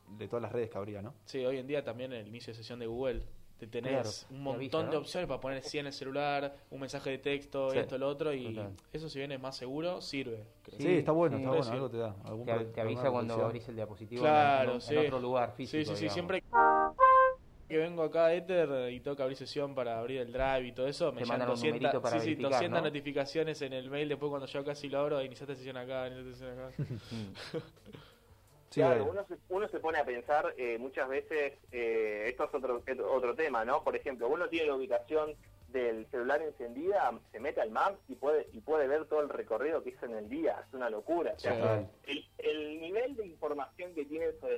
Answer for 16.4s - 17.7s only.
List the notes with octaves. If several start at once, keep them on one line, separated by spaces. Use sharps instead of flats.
A#3 D#4 G4 A#4
C5